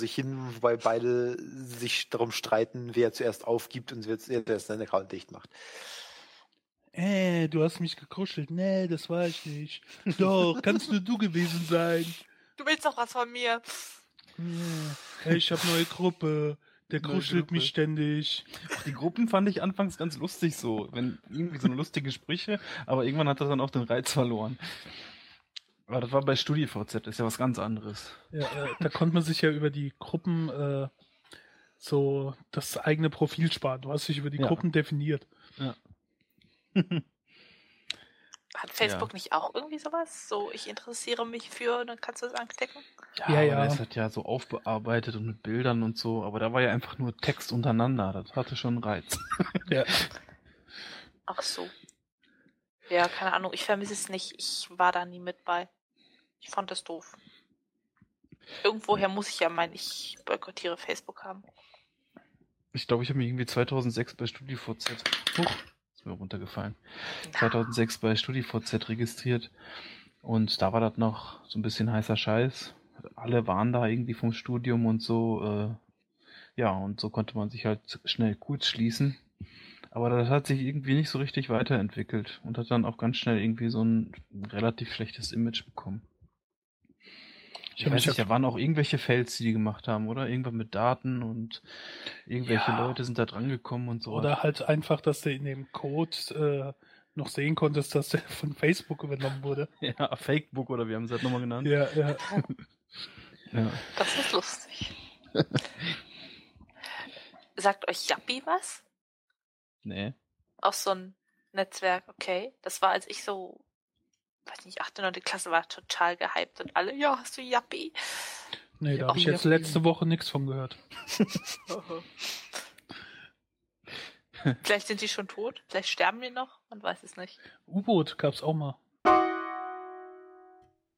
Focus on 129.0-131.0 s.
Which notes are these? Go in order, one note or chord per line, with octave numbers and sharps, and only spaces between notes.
E4 F#4 D#5 F#5 C6 D6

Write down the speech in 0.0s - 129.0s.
sich hin, wobei beide sich darum streiten, wer zuerst aufgibt und wer zuerst seinen Account dicht macht. Äh, du hast mich gekuschelt. Nee, das war ich nicht. Doch, kannst nur du gewesen sein. Du willst doch was von mir. Ja, ich habe neue Gruppe. Der kuschelt mich ständig. Die Gruppen fand ich anfangs ganz lustig so, wenn irgendwie so eine lustige Sprüche, aber irgendwann hat das dann auch den Reiz verloren. Aber das war bei StudiVZ, das ist ja was ganz anderes. Ja, äh, da konnte man sich ja über die Gruppen äh, so das eigene Profil sparen. Du hast dich über die Ja. Gruppen definiert. Ja. Hat Facebook Ja. nicht auch irgendwie sowas? So, ich interessiere mich für, dann kannst du es anklicken. Ja, Ja, ja. ist das ja so aufbearbeitet und mit Bildern und so, aber da war ja einfach nur Text untereinander, das hatte schon einen Reiz. Ja. Ach so. Ja, keine Ahnung, ich vermisse es nicht. Ich war da nie mit bei. Ich fand das doof. Irgendwoher muss ich ja meinen, ich boykottiere Facebook haben. Ich glaube, ich habe mich irgendwie 2006 bei StudiVZ, huch, ist mir runtergefallen, 2006 bei StudiVZ registriert und da war das noch so ein bisschen heißer Scheiß. Alle waren da irgendwie vom Studium und so, äh, ja, und so konnte man sich halt schnell kurz schließen. Aber das hat sich irgendwie nicht so richtig weiterentwickelt und hat dann auch ganz schnell irgendwie so ein relativ schlechtes Image bekommen. Ich, hab weiß nicht, da waren auch irgendwelche Fails, die die gemacht haben, oder? Irgendwann mit Daten und irgendwelche Ja. Leute sind da dran gekommen und so. Oder halt einfach, dass du in dem Code äh, noch sehen konntest, dass der von Facebook übernommen wurde. Ja, Fakebook oder wie haben sie das nochmal genannt? Ja, ja. Ja. Das ist lustig. Sagt euch Yappi was? Nee. Auch so ein Netzwerk, okay. Das war, als ich so, weiß nicht, 8. 9. Klasse war, total gehypt und alle, ja, hast du Yappi? Nee, da habe ich jetzt letzte Woche nichts von gehört. Vielleicht sind die schon tot, vielleicht sterben die noch, man weiß es nicht. U-Boot gab's auch mal.